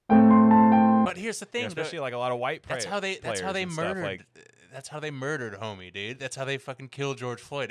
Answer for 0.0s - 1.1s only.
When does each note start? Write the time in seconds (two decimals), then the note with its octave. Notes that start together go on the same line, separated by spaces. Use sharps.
0.09 A2 A3 C4 G5
0.31 C6
0.51 A5
0.72 G5